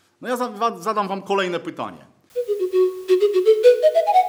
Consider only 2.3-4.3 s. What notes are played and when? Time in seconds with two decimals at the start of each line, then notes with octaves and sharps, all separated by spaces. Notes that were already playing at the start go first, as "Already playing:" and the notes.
2.35 B4
2.47 G#4
2.59 F#4
2.72 F#4
3.09 F#4
3.21 G#4
3.33 F#4
3.45 A4
3.64 B4
3.83 D#5
3.95 E5
4.07 G#5
4.13 F#5